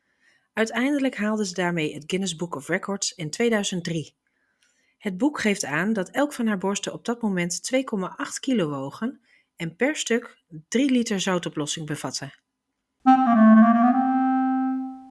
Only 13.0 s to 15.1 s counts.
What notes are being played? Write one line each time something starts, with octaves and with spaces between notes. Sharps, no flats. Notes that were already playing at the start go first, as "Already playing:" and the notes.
C4
C4
A#3
A3
A3
A#3
A#3
B3
C4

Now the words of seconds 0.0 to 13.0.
Uiteindelijk haalde ze daarmee het Guinness Book of Records in 2003. Het boek geeft aan dat elk van haar borsten op dat moment 2,8 kilo wogen en per stuk 3 liter zoutoplossing bevatten.